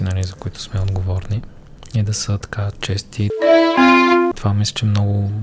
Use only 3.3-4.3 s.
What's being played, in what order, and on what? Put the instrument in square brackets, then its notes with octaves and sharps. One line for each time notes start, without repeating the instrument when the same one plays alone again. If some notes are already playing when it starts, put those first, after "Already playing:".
Already playing: [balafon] A4
[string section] E4 [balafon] D5
[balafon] C4 [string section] F4
[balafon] F4